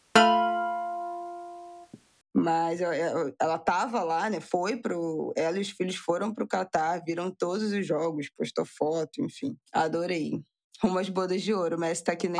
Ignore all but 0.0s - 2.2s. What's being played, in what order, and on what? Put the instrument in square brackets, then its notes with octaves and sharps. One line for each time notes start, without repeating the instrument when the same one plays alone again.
[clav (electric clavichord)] A3 [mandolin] F4 B5 F6